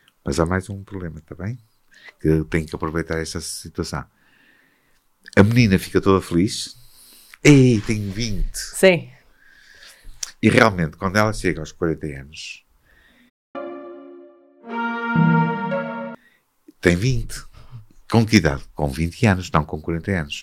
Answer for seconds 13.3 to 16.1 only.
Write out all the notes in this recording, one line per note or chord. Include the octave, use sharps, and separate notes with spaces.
C#4 F4 D5
A#3 A#4
E3 G3
C#5 E5